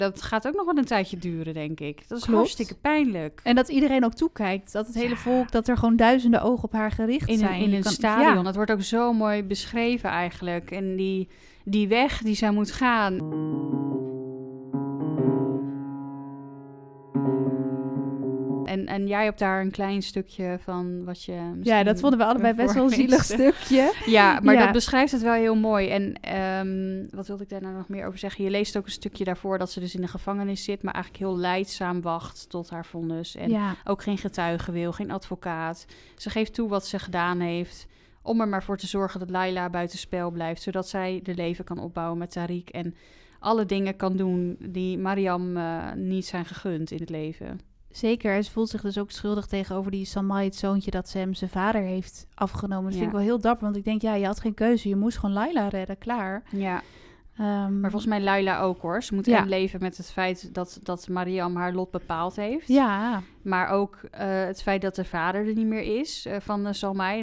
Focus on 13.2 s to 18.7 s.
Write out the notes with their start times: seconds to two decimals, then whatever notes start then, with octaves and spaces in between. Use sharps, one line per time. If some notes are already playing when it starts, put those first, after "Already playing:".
Already playing: D#3
13.32 D#3
13.52 C#3
13.72 C#3
13.91 C3
14.73 C#3
15.00 D#3
15.18 C3
15.26 C#3
17.15 C#3
17.25 C3
17.46 C3
17.95 C#3
18.22 C3
18.49 C#3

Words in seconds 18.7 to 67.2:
En, en jij hebt daar een klein stukje van wat je. Ja, dat vonden we allebei best wel een zielig stukje. Ja, maar dat beschrijft het wel heel mooi. En um, wat wilde ik daar nou nog meer over zeggen? Je leest ook een stukje daarvoor dat ze dus in de gevangenis zit, maar eigenlijk heel leidzaam wacht tot haar vonnis. En ja. ook geen getuige wil, geen advocaat. Ze geeft toe wat ze gedaan heeft. Om er maar voor te zorgen dat Laila buitenspel blijft, zodat zij de leven kan opbouwen met Tariq. En alle dingen kan doen die Mariam uh, niet zijn gegund in het leven. Zeker, en ze voelt zich dus ook schuldig tegenover die Samai, het zoontje dat ze hem zijn vader heeft afgenomen. Dat vind ik wel heel dapper, want ik denk, ja, je had geen keuze. Je moest gewoon Laila redden, klaar. Ja. Um, maar volgens mij Laila ook hoor. Ze moet ja. leven met het feit dat, dat Mariam haar lot bepaald heeft. Ja. Maar ook uh, het feit dat de vader er niet meer is uh, van uh, Salmai.